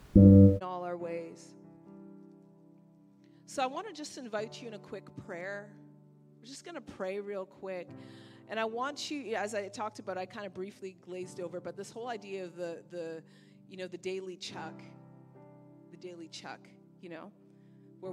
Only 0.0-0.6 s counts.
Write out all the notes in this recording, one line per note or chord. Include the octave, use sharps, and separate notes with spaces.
G2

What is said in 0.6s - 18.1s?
all our ways. So I want to just invite you in a quick prayer. We're just going to pray real quick. And I want you, as I talked about, I kind of briefly glazed over, but this whole idea of the, the you know, the daily chuck, the daily chuck, you know, where